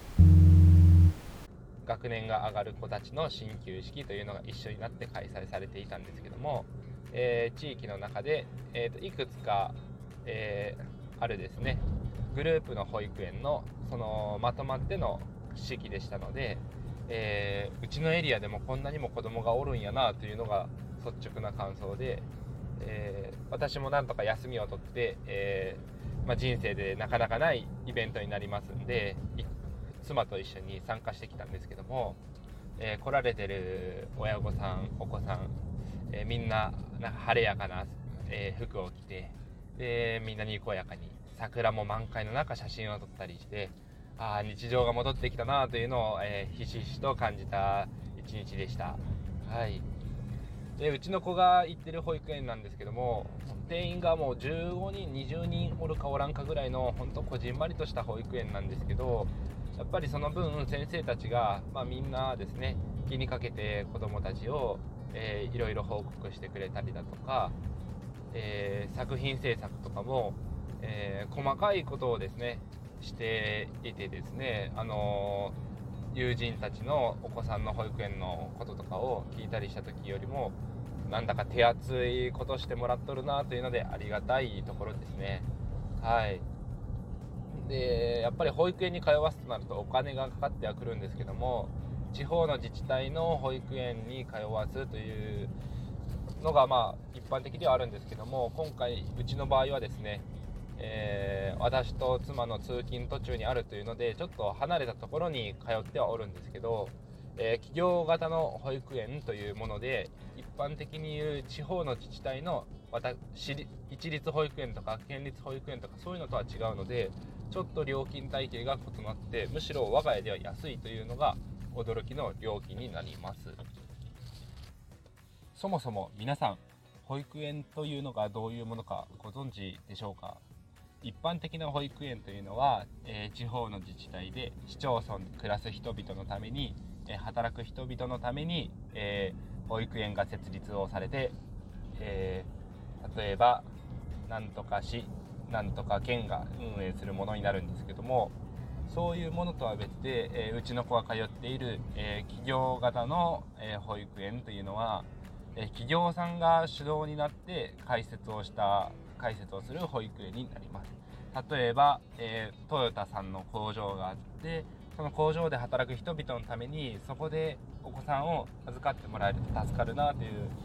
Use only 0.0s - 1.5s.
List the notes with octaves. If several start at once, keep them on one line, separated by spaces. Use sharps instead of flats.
F2 D#3